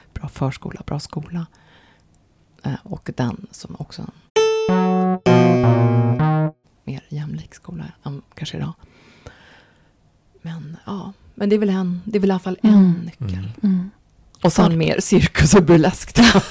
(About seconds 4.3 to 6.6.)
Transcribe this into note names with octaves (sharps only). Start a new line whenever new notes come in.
A4
F#3
B2 F3
A#2
D#3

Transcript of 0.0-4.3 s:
Bra förskola, bra skola. Eh, och den som också en